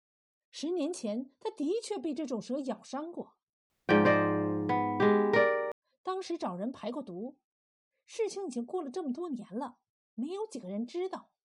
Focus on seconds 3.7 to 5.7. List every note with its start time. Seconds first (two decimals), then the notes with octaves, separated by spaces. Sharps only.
3.89 G#2 F3 D5 G5
4.05 C5 D5 D#5
4.69 B3
5.00 G#3 G4
5.33 A#4 D5